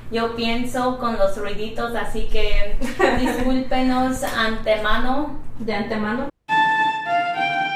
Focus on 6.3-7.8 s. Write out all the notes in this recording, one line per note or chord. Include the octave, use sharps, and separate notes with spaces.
A5
F5
G5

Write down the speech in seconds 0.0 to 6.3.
Yo pienso con los ruiditos, así que discúlpenos antemano, De antemano.